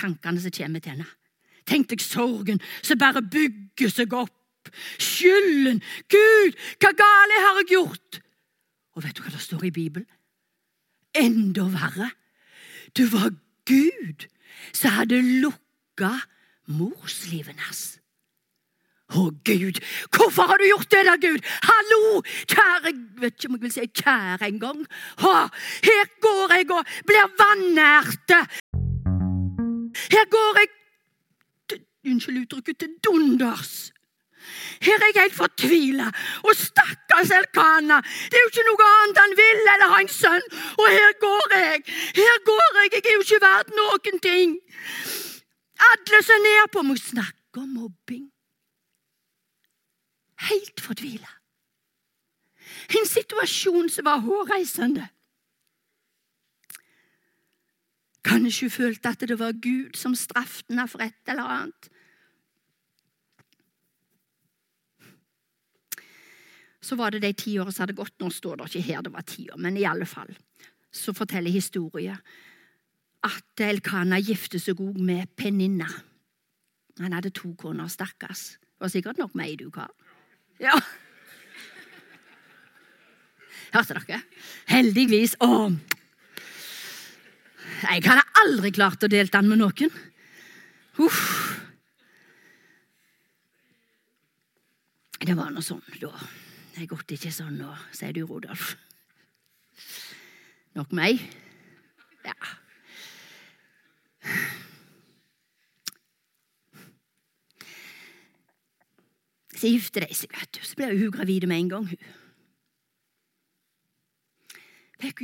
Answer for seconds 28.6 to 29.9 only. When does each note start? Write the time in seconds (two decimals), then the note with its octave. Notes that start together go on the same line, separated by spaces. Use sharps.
28.74 F1
29.06 F#2
29.20 F#2
29.59 A#3